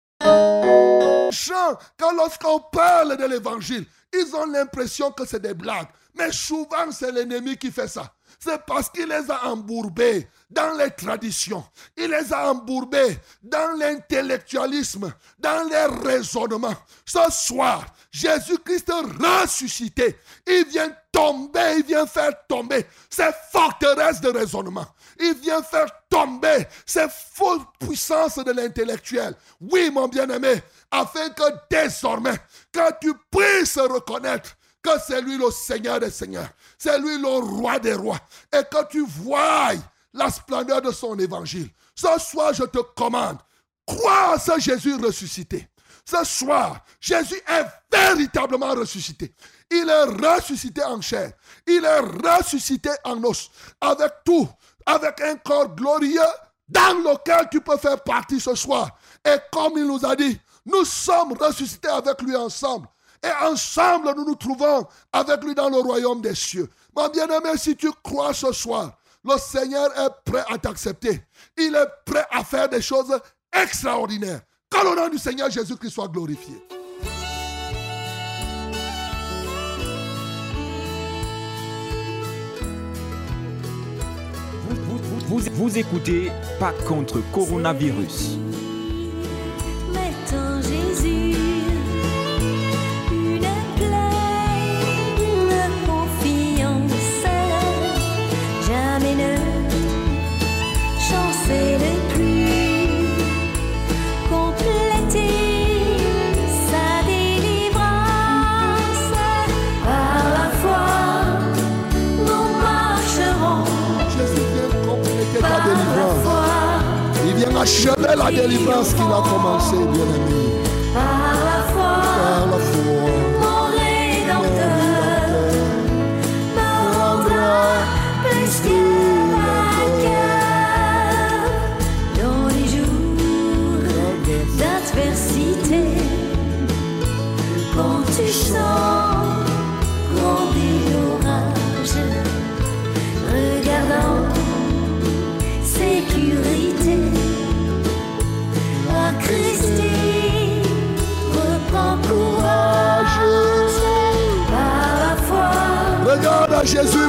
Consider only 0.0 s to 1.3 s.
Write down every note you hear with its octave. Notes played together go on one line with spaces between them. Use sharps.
D4
G#3 D#4
B2
C#4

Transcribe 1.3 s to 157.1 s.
gens, quand lorsqu'on parle de l'évangile, ils ont l'impression que c'est des blagues. Mais souvent, c'est l'ennemi qui fait ça. C'est parce qu'il les a embourbés dans les traditions. Il les a embourbés dans l'intellectualisme, dans les raisonnements. Ce soir, Jésus-Christ ressuscité, il vient tomber, il vient faire tomber ces forteresses de raisonnement. Il vient faire tomber ces fausses puissances de l'intellectuel. Oui, mon bien-aimé, afin que désormais, quand tu puisses reconnaître c'est lui le Seigneur des Seigneurs, c'est lui le roi des rois, et que tu vois la splendeur de son évangile. Ce soir, je te commande, crois à ce Jésus ressuscité. Ce soir, Jésus est véritablement ressuscité. Il est ressuscité en chair. Il est ressuscité en os. Avec tout. Avec un corps glorieux dans lequel tu peux faire partie ce soir. Et comme il nous a dit, nous sommes ressuscités avec lui ensemble. Et ensemble, nous nous trouvons avec lui dans le royaume des cieux. Mon bien-aimé, si tu crois ce soir, le Seigneur est prêt à t'accepter. Il est prêt à faire des choses extraordinaires. Que le nom du Seigneur Jésus-Christ soit glorifié. Vous, écoutez Pas contre coronavirus. Achever la délivrance qu'il a commencé, bien-aimé. Jésus,